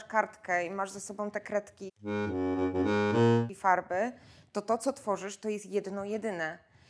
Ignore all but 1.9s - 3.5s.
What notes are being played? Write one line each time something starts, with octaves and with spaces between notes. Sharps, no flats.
G#2
F#2
F#2
F#2
G#2
A#2